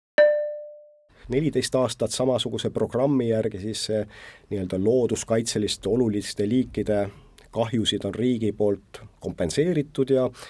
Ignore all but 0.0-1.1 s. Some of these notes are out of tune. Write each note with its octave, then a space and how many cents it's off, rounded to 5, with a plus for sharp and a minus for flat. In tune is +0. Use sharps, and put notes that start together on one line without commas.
D5 +20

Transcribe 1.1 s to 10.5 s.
neliteist aastat samasuguse programmi järgi, siis see nii-öelda looduskaitseliste oluliste liikide kahjusid on riigi poolt kompenseeritud ja